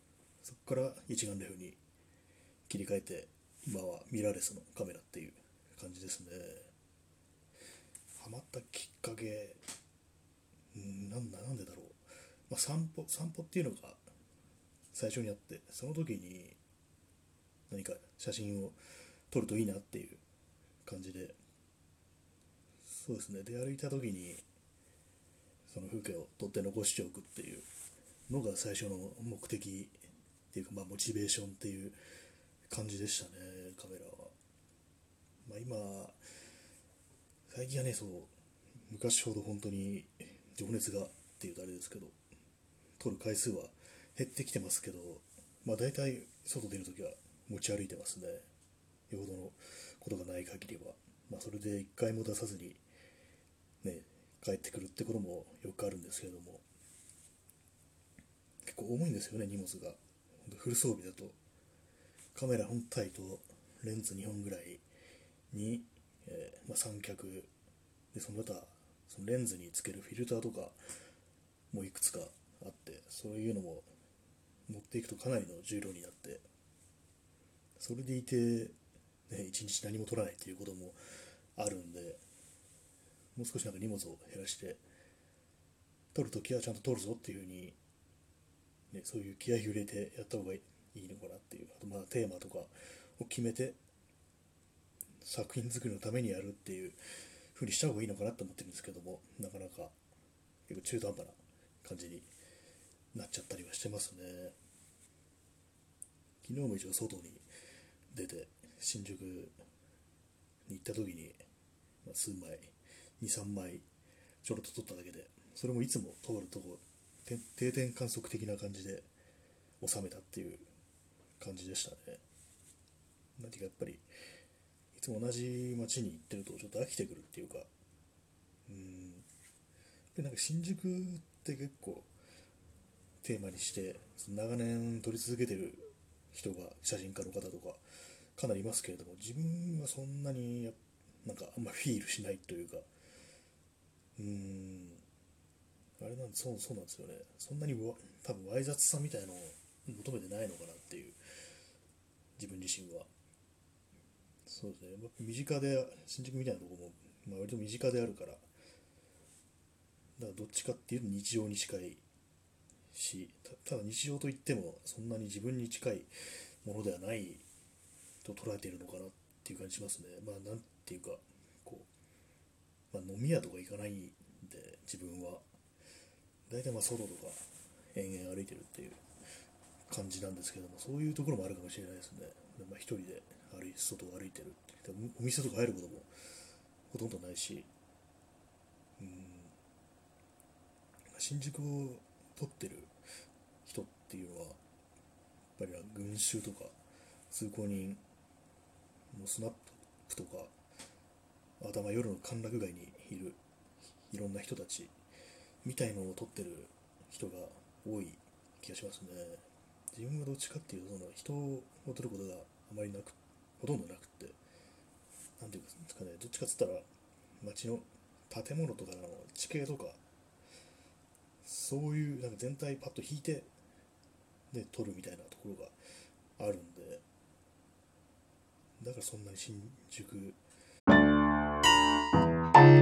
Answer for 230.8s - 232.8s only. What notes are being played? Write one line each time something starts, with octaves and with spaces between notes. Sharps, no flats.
D2 D5 A6
A#5 B5
E2
C#2 D#4 A5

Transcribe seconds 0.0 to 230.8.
そこから一眼レフに切り替えて今はミラーレスのカメラっていう感じですね。ハマったきっかけなんだなんでだろう、まあ、散歩散歩っていうのが最初にあってその時に何か写真を撮るといいなっていう感じでそうですね。出歩いた時にその風景を撮って残しておくっていうのが最初の目的っていうか、まあ、モチベーションっていう感じでしたねカメラは、まあ、今最近はねそう昔ほど本当に情熱がっていうとあれですけど撮る回数は減ってきてますけどまあ大体外出るときは持ち歩いてますね。よほどのことがない限りは。まあそれで一回も出さずにね帰ってくるってこともよくあるんですけれども。結構重いんですよね荷物が。フル装備だとカメラ本体と レンズ2本ぐらい に、えーまあ、三脚。でその他そのレンズにつけるフィルターとかもいくつかあってそういうのも持っていくとかなりの重量になってそれでいて、ね、一日何も取らないっていうこともあるんでもう少しなんか荷物を減らして取るときはちゃんと取るぞっていうふうに、ね、そういう気合い入れてやった方がいいのかなっていうあとまあテーマとかを決めて作品作りのためにやるっていうふうにした方がいいのかなと思ってるんですけどもなかなか結構中途半端な感じになっちゃったりはしてますね。昨日も一応外に出て新宿に行った時に、ま、数枚 23枚 ちょろっと撮っただけでそれもいつも通るとこて定点観測的な感じで収めたっていう感じでしたね。何ていうかやっぱりいつも同じ街に行ってるとちょっと飽きてくるっていうか。うん。でなんか新宿って結構テーマにしてその長年撮り続けてる人が写真家の方とかかなりいますけれども自分はそんなにやなんかあんまフィールしないというか。うん。あれなんそうそうなんですよね。そんなにわ多分わい雑さみたいのを求めてないのかなっていう。自分自身は。そうですね。身近で新宿みたいなとこも、まあ、割と身近であるから。だからどっちかっていうと日常に近いしたただ日常といってもそんなに自分に近いものではないと捉えているのかなっていう感じしますね。まあなんていうかこう、まあ、飲み屋とか行かないんで自分は。大体まあ外とか延々歩いてるっていう感じなんですけどもそういうところもあるかもしれないですね。で、まあ、一人で歩い外を歩いてるお店とか入ることもほとんどないし。うん。新宿を撮ってる人っていうのはやっぱり群衆とか通行人もうスナップとかあと夜の歓楽街にいるいろんな人たちみたいのを撮ってる人が多い気がしますね。自分はどっちかっていうとその人を撮ることがあまりなくほとんどなくって。何ていうんですかね。どっちかっつったら街の建物とかの地形とかそういうなんか全体パッと引いてで撮るみたいなところがあるんで。だからそんなに新宿に